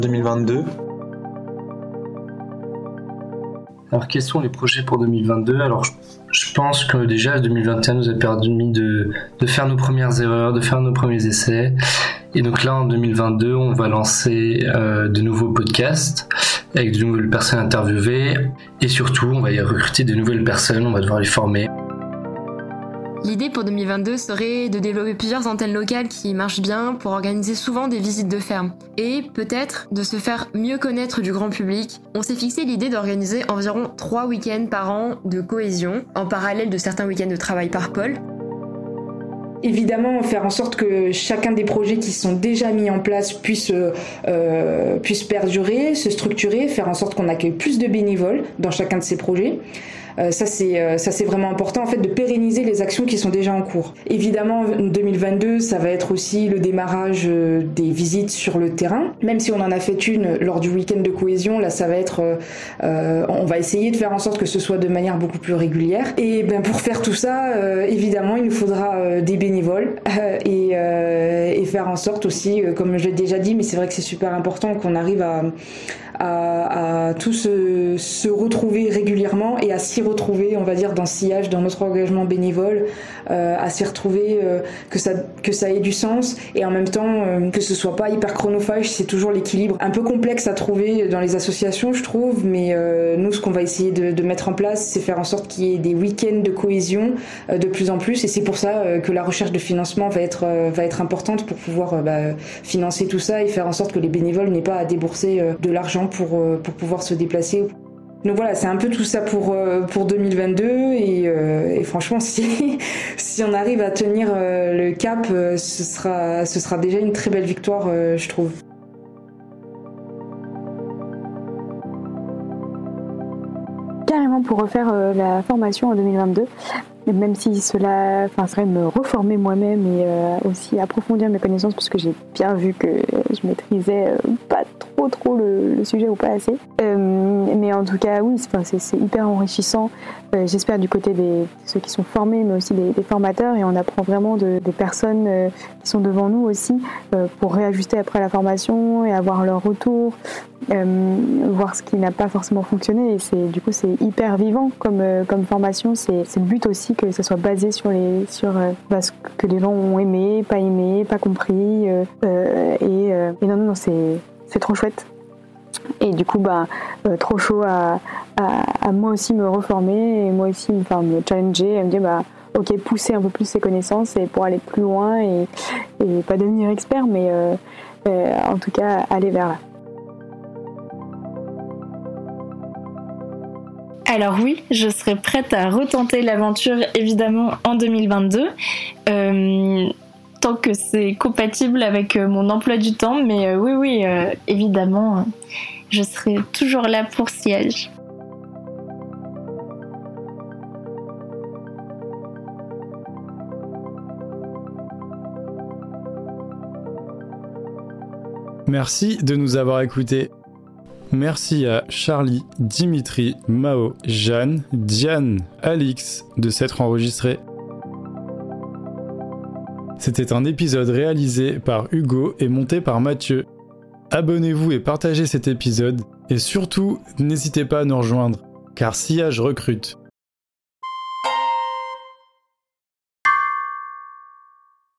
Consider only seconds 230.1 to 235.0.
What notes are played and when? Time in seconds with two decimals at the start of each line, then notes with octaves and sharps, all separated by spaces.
230.83 C6
231.24 C5 A#5
233.25 C#6 D6 G6 A6 C7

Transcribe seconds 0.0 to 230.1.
2022. Alors, quels sont les projets pour 2022 Alors, je, pense que déjà 2021 nous a permis de, de, faire nos premières erreurs, de faire nos premiers essais. Et donc là, en 2022, on va lancer euh, de nouveaux podcasts avec de nouvelles personnes interviewées. Et surtout, on va y recruter de nouvelles personnes, on va devoir les former. L'idée pour 2022 serait de développer plusieurs antennes locales qui marchent bien pour organiser souvent des visites de ferme et peut-être de se faire mieux connaître du grand public. On s'est fixé l'idée d'organiser environ 3 week-ends par an de cohésion en parallèle de certains week-ends de travail par pôle. Évidemment, faire en sorte que chacun des projets qui sont déjà mis en place puisse, euh, puisse perdurer, se structurer, faire en sorte qu'on accueille plus de bénévoles dans chacun de ces projets. Euh, ça c'est euh, ça c'est vraiment important en fait de pérenniser les actions qui sont déjà en cours. Évidemment, 2022, ça va être aussi le démarrage euh, des visites sur le terrain. Même si on en a fait une lors du week-end de cohésion, là ça va être, euh, on va essayer de faire en sorte que ce soit de manière beaucoup plus régulière. Et ben pour faire tout ça, euh, évidemment, il nous faudra des bénévoles et, et, faire en sorte aussi, comme je l'ai déjà dit, mais c'est vrai que c'est super important qu'on arrive à à, à tous se, se, retrouver régulièrement et à s'y retrouver, on va dire, dans sillage, dans notre engagement bénévole, euh, à s'y retrouver, euh, que ça que ça ait du sens et en même temps euh, que ce soit pas hyper chronophage. C'est toujours l'équilibre un peu complexe à trouver dans les associations, je trouve. Mais euh, nous, ce qu'on va essayer de, de, mettre en place, c'est faire en sorte qu'il y ait des week-ends de cohésion euh, de plus en plus. Et c'est pour ça euh, que la recherche de financement va être va être importante pour pouvoir bah, financer tout ça et faire en sorte que les bénévoles n'aient pas à débourser de l'argent pour, pour pouvoir se déplacer. Donc voilà, c'est un peu tout ça pour, pour 2022 et, euh, et franchement, si, si on arrive à tenir euh, le cap, euh, ce sera, ce sera déjà une très belle victoire, je trouve. Carrément pour refaire la formation en 2022 même si cela enfin, serait me reformer moi-même et euh, aussi approfondir mes connaissances parce que j'ai bien vu que je maîtrisais euh, pas trop le, sujet ou pas assez. Euh, mais en tout cas, oui, c'est hyper enrichissant. Euh, j'espère du côté des ceux qui sont formés, mais aussi des, formateurs et on apprend vraiment de, des personnes euh, qui sont devant nous aussi pour réajuster après la formation et avoir leur retour, voir ce qui n'a pas forcément fonctionné. Et du coup c'est hyper vivant comme formation. C'est le but aussi que ça soit basé sur les sur euh, ce que les gens ont aimé, pas aimé, pas compris et, et, non non non c'est c'est trop chouette et du coup bah trop chaud à, moi aussi me reformer et moi aussi me challenger et me dire bah ok pousser un peu plus ses connaissances et pour aller plus loin et, pas devenir expert mais en tout cas aller vers là Alors oui, je serais prête à retenter l'aventure évidemment en 2022 tant que c'est compatible avec euh, mon emploi du temps. Mais euh, oui, oui, euh, évidemment, je serai toujours là pour siège. Merci de nous avoir écoutés. Merci à Charlie, Dimitri, Mao, Jeanne, Diane, Alix de s'être enregistrés. C'était un épisode réalisé par Hugo et monté par Mathieu. Abonnez-vous et partagez cet épisode et surtout n'hésitez pas à nous rejoindre car Sillage recrute.